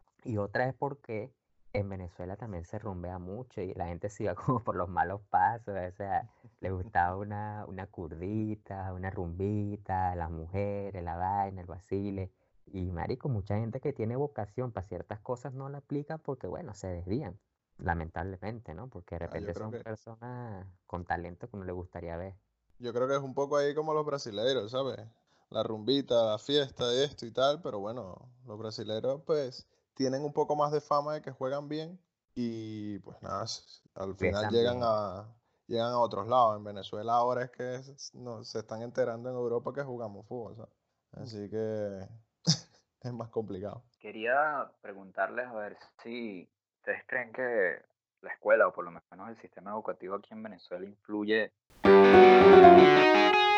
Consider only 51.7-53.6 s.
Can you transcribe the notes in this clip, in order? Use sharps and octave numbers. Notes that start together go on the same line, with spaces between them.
G2 G4
B3
F#4
G3
F#2 G4
F#4
F#2 F4
D3 F#4
D#4
G#4
G#4